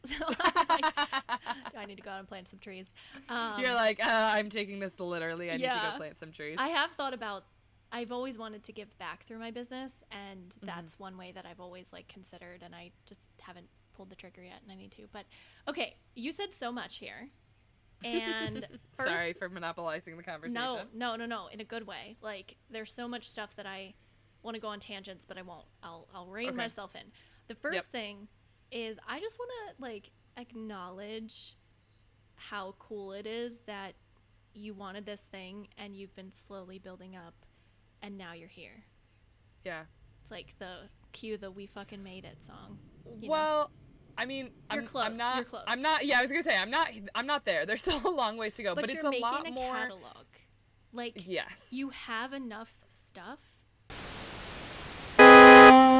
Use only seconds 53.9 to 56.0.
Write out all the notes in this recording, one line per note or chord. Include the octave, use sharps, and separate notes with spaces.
C4 G#4 B4 D#5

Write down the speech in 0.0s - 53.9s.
So I'm like, do I need to go out and plant some trees? Um, You're like, uh, I'm taking this literally. I need to go plant some trees. I have thought about I've always wanted to give back through my business and Mm-hmm. that's one way that I've always like considered and I just haven't pulled the trigger yet and I need to. But okay, you said so much here. And first, Sorry for monopolizing the conversation. No, no, no, no, in a good way. Like there's so much stuff that I want to go on tangents, but I won't. I'll I'll rein Okay. myself in. The first Yep. thing is I just want to like acknowledge how cool it is that you wanted this thing and you've been slowly building up and now you're here. Yeah. It's like the cue the we fucking made it song. you know? well, I mean, You're I'm, close, I'm not. you're close. I'm not. Yeah, I was gonna say I'm not. I'm not there. There's still a long ways to go, but, but, it's a lot a more. catalog. Like Yes. you have enough stuff